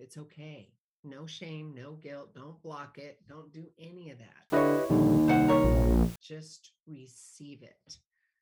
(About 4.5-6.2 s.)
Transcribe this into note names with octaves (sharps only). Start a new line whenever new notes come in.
D3 E4 G4 B4 C#5 D#5
A#1 D#2 D3 G3
C2 C5 F#5
A#4 C#5
A#1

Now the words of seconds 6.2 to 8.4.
Just receive it.